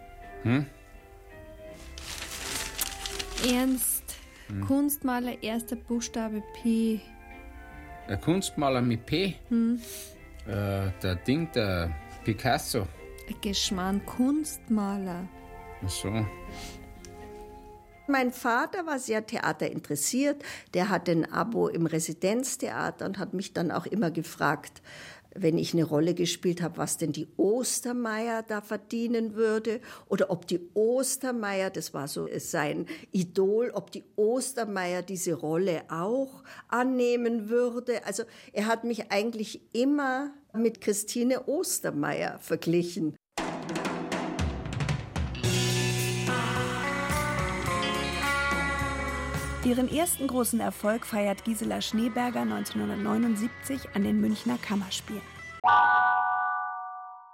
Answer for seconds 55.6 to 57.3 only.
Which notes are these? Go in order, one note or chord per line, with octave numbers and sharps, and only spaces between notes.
F#5 G#5 A#5 B5 D6 F#6